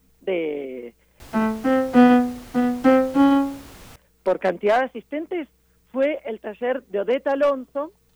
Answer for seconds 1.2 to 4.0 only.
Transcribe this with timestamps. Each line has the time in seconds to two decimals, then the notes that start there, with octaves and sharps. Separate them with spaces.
1.33 A3
1.64 C4
1.94 B3
2.55 B3
2.84 C4
3.15 C#4